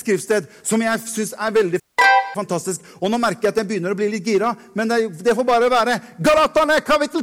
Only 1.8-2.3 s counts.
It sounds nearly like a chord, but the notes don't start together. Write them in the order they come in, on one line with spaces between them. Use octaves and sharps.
B5 G5 C5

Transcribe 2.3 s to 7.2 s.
fantastisk. Og nå merker jeg at jeg begynner å bli litt gira, men det, det får bare være. Galatane kapittel